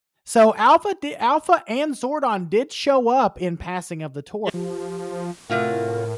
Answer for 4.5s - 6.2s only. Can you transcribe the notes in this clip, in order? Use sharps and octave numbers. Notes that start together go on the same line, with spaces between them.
F3 G4
A2 C3 F4 F#4 A#4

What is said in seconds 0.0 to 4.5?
So Alpha di- Alpha and Zordon did show up in passing of the torch.